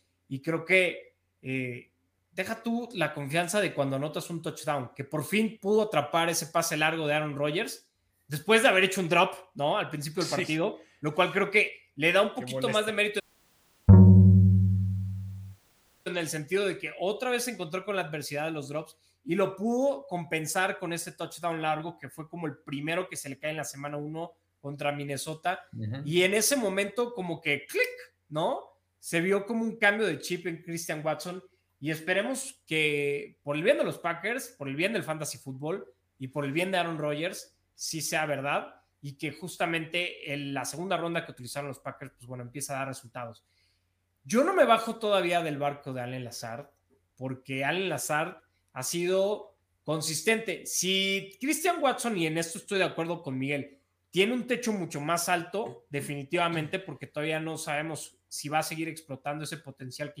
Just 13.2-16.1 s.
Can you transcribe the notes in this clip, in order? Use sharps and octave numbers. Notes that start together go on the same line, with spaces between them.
G2 F#3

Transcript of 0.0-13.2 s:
Y creo que eh, deja tú la confianza de cuando anotas un touchdown, que por fin pudo atrapar ese pase largo de Aaron Rodgers después de haber hecho un drop, ¿no? Al principio del partido, lo cual creo que le da un poquito más de mérito